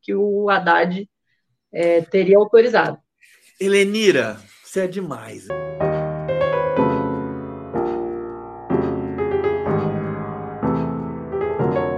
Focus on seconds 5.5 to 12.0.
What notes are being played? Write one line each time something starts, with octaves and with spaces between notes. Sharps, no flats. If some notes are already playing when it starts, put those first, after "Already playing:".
Already playing: D#2 F#3 C#5
D#2 D#3 G3 D#5
C5
C#5
B4
C5
F2 C#3 F#3 A3 B4
A#1 A#2 G3 A#4
F2 C#3 F#3 A3 G4
G#4
G4
G#4
A1 G#2 D#3 G3
E2 C3 E3 A3
G4
G#4
A4
F1 F2 D3 F#3 A3 A#4
C#5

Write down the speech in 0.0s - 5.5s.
que o Haddad é, teria autorizado. Helenira, você é demais,